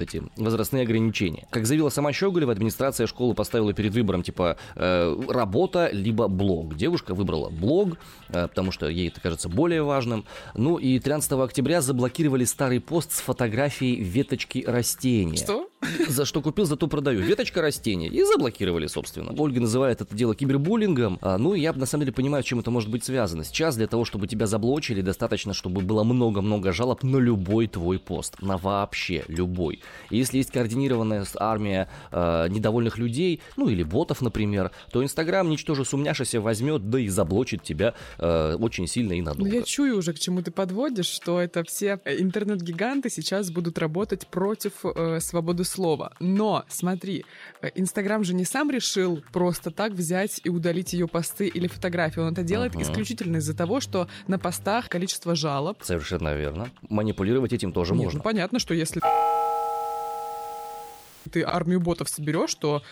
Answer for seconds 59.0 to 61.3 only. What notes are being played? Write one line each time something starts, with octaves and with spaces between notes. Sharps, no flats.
A#4 E5 G5 G#5 E6